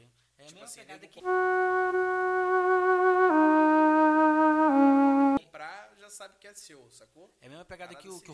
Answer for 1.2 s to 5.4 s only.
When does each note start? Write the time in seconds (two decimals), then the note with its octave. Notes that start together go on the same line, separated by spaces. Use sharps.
1.24 F#4
1.93 F#4
3.31 D#4
4.69 C#4